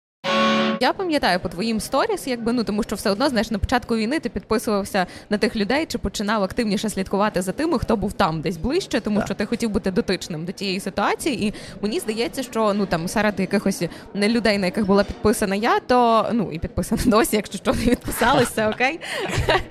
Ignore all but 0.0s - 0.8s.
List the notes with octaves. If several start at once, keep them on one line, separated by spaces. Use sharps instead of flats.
F#3 A3 C#5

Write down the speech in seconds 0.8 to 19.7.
я пам'ятаю по твоїм сторіс, якби ну тому що все одно знаєш, на початку війни ти підписувався на тих людей, чи починав активніше слідкувати за тими, хто був там десь ближче, тому так. що ти хотів бути дотичним до тієї ситуації. І мені здається, що ну там серед якихось не людей, на яких була підписана я, то ну і підписана досі, якщо що не відписалися, окей.